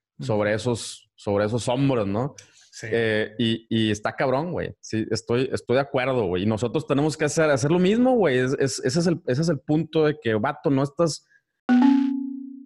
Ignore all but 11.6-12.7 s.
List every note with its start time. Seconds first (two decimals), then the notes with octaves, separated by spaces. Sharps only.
11.69 B3
11.82 C#4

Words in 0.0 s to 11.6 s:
sobre, esos, sobre esos hombros, ¿no? Sí. Eh, y, y, está cabrón, güey. Sí, estoy, estoy de acuerdo, güey. Y nosotros tenemos que hacer, hacer lo mismo, güey. Es, ese, es el, ese es el punto de que, vato, no estás,